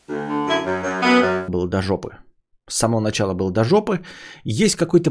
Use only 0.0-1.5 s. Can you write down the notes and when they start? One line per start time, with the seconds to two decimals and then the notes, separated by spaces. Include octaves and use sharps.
0.09 D2
0.28 D3
0.46 F#2 E4
0.65 F#2
0.84 F#2
1.02 F#2 B3
1.21 F#2